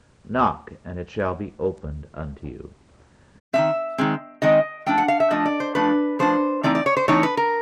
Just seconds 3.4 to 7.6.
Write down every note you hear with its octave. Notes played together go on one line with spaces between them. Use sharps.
D#3 G#3 C4 E5
D#3 G#3 C4
D#3 G#3 C4 D#5
F3 A3 D4 G5
F#5
F5
E5
F3 A3 D4 D#5
D5
C5
F3 A3 D4 B4
F3 A3 D4 C5
E3 A3 C4 D#4 D5
D5
C#5
C5
E3 A3 C4 D#4 C#5
B4
A#4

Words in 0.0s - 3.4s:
Knock, and it shall be opened unto you.